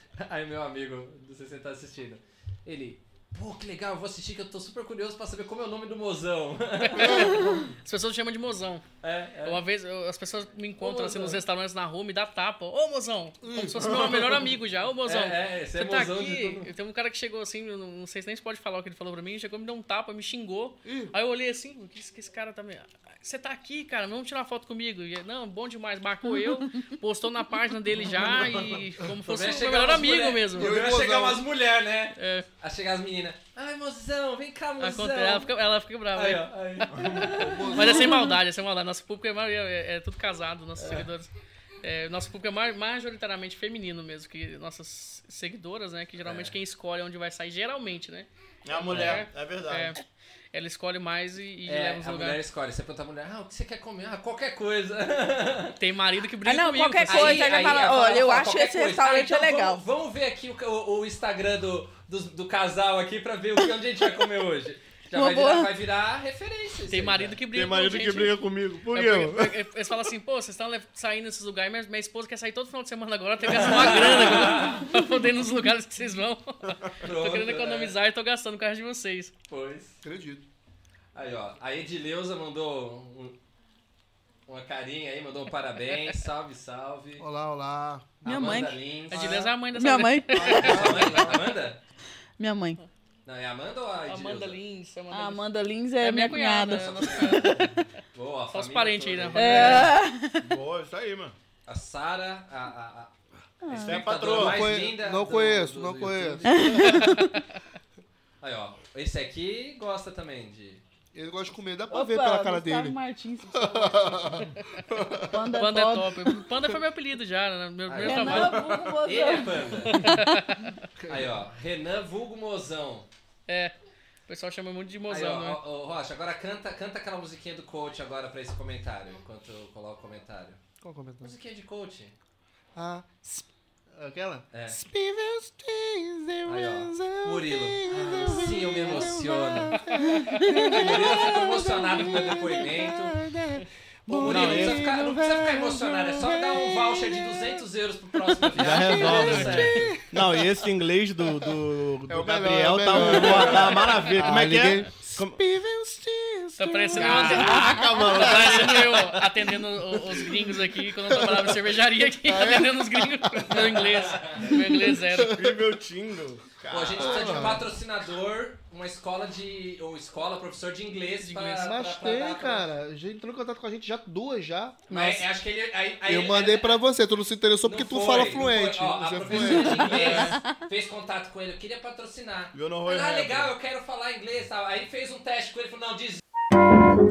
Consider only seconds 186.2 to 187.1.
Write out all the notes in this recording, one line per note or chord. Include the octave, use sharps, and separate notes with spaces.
A#5
G2 F4 D5 B5
F1 D2
G#3 F#4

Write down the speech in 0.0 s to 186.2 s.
Aí meu amigo, não sei se você tá assistindo, ele. Pô, que legal, eu vou assistir que eu tô super curioso pra saber como é o nome do mozão. As pessoas chamam de mozão. é, é. Uma vez eu- as pessoas me encontram Ô, assim nos restaurantes na rua, me dá tapa. Ô, mozão! Como se fosse meu melhor amigo já. Ô, mozão! É, é, você é tá mozão aqui. Tem um cara que chegou assim, não, não sei se nem se pode falar o que ele falou pra mim, chegou, me deu um tapa, me xingou. Aí eu olhei assim, o que esse, que esse cara tá me. Você tá aqui, cara, vamos tirar foto comigo. E, não, bom demais, marcou eu, postou na página dele já e como fosse meu melhor amigo mulher- mesmo. Eu ia chegar umas mulheres, né? É, A chegar as meninas. Ai, mozão, vem cá, mozão. acontece, ela, fica, ela fica brava. Aí, ó, aí. Mas é sem maldade, é sem maldade. Nosso público é, é, é tudo casado, nossos seguidores. É, nosso público é ma- majoritariamente feminino mesmo, que nossas seguidoras, né? Que geralmente É. quem escolhe onde vai sair, geralmente, né? É a mulher, é verdade. Ela escolhe mais e, e É, leva nos a mulher lugares. escolhe. Você pergunta à mulher, ah, o que você quer comer? Ah, qualquer coisa. Tem marido que briga Ah, não, comigo. qualquer fala coisa. já fala, ela olha, eu fala acho esse coisa. restaurante Ah, então é legal. Vamos, vamos ver aqui o, o- o Instagram do, do, do casal aqui pra ver o que, onde a gente vai comer hoje. Já vai virar, vai virar referência. Tem aí, marido que briga Tem marido com que briga comigo. Por É quê? porque- porque Eles falam assim, pô, vocês estão saindo nesses lugares, minha, minha esposa quer sair todo final de semana agora, tem que gastar uma grana agora pra poder ir nos lugares que vocês vão. tô Pronto, querendo né? economizar e tô gastando com a de vocês. Pois. Acredito. Aí, ó. A Edileuza mandou um- uma carinha aí, mandou um parabéns. Salve, salve. Olá, olá. Minha Amanda mãe. Lins. A Dileuza é a mãe dessa Minha mãe. Mãe? Amanda? Minha mãe. Não, é a Amanda ou a Edileuza? Amanda Lins. Amanda A Lins. Amanda Lins É é, minha minha cunhada. cunhada. cunhada. Boa, a Só os parentes aí, né? É. Boa, isso aí, mano. A Sara, a, a, a, a Isso é espectadora patroa. mais Não conhe- linda. não do- conheço, do- não do conheço. YouTube. Aí, ó. Esse aqui gosta também de. Ele gosta de comer, dá pra ver pela cara Gustavo dele. Martins. Panda, Panda é top. top. Panda foi meu apelido já, né? Meu Ah, primeiro é? trabalho. Renan, vulgo Ele é mozão. panda. Aí, ó. Renan Vulgo Mozão. É. O pessoal chama muito de Aí, mozão, ó, né? ó, ó, Rocha, agora canta, canta aquela musiquinha do coach agora pra esse comentário, enquanto eu coloco o comentário. Qual o comentário? Musiquinha de coach. Ah, Aquela? É. Aí, ó. Murilo. Ah, sim, eu me emociono. Murilo ficou emocionado com o meu depoimento. Ô, Murilo, não, precisa ficar, não precisa ficar emocionado, é só dar um voucher de 200 euros pro próximo viagem. Já resolve, Tudo né? certo. Não, e esse inglês do, do, do É o melhor, Gabriel é o tá, melhor. uma, tá maravilha. Como é que é? Como... Tá parecendo, eu, atendendo, Caraca, mano. tá parecendo eu atendendo os gringos aqui, quando eu trabalhava em cervejaria aqui, atendendo os gringos. Meu inglês. Meu inglês zero. Incrível Tingle. Pô, a gente precisa de um patrocinador, uma escola de. ou escola, professor de inglês. De inglês. pra- Mas pra tem, dar pra- cara. Já entrou em contato com a gente já duas já. Mas acho que ele. Aí, aí Eu ele- mandei pra você, tu não se interessou porque Não tu foi, fala não fluente. foi. Ó, a Você é professora fluente. de inglês fez contato com ele, eu queria patrocinar. Viu no Roy ah, legal, eu quero falar inglês. Tal. Aí fez um teste com ele e falou: não,